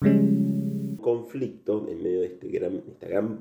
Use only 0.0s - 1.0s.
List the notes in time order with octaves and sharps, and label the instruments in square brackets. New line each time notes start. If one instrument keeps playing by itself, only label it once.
[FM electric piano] C#3 F3 G3 G#3 C#4